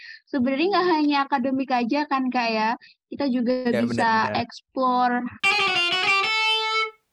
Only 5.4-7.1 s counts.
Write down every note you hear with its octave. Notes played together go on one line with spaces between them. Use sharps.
G4
G#4
G4
F#4
F4
F#4
G#4
G4
A4